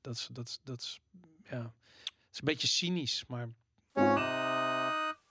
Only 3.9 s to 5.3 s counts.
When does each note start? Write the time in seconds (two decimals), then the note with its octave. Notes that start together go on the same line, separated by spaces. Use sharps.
3.97 G#2 C4 C#4 F4 C#5
4.16 C3 D#4 D6 D#6 F#6 E7